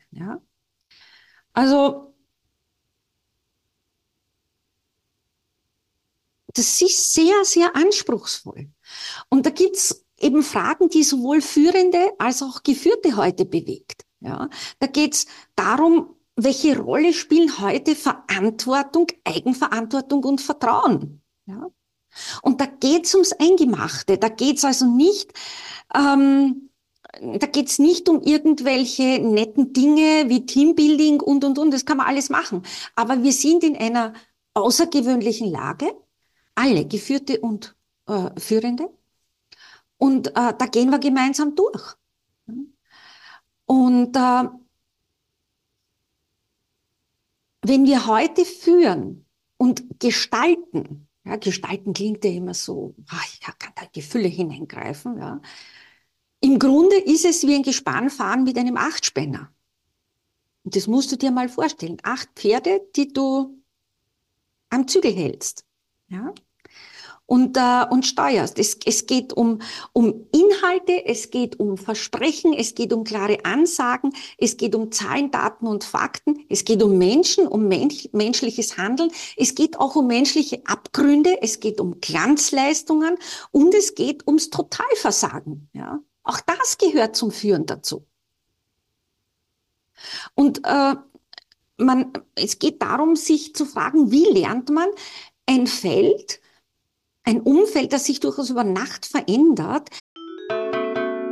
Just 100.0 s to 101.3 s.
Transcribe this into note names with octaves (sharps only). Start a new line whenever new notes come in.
E4
F#4
G#4
A3 F#4 A4
C#4
A3 B3
C#4
A3 F#4 A4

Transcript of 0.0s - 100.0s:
Ja? Also, das ist sehr, sehr anspruchsvoll. Und da gibt's eben Fragen, die sowohl Führende als auch Geführte heute bewegt. Ja, da geht's darum, welche Rolle spielen heute Verantwortung, Eigenverantwortung und Vertrauen. Ja? Und da geht's ums Eingemachte. Da geht's also nicht, ähm, da geht's nicht um irgendwelche netten Dinge wie Teambuilding und und und. Das kann man alles machen. Aber wir sind in einer außergewöhnlichen Lage, alle Geführte und äh, Führende. Und äh, da gehen wir gemeinsam durch. Und äh, wenn wir heute führen und gestalten, ja, gestalten klingt ja immer so, ach, ich kann da die Fülle hineingreifen, ja. Im Grunde ist es wie ein Gespannfahren mit einem Achtspänner. Und das musst du dir mal vorstellen. Acht Pferde, die du am Zügel hältst. Ja? Und, äh, und steuerst. Es, es geht um, um Inhalte, es geht um Versprechen, es geht um klare Ansagen, es geht um Zahlen, Daten und Fakten, es geht um Menschen, um mensch, menschliches Handeln, es geht auch um menschliche Abgründe, es geht um Glanzleistungen und es geht ums Totalversagen. Ja? Auch das gehört zum Führen dazu. Und äh, man, es geht darum, sich zu fragen, wie lernt man ein Feld, ein Umfeld, das sich durchaus über Nacht verändert.